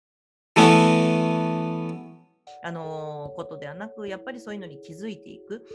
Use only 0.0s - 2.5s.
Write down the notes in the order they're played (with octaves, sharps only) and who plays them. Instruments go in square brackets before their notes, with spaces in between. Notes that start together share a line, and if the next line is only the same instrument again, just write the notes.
[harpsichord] E3 A3 B3 C#4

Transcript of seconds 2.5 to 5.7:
あのことではなくやっぱりそういうのに気づいていくっ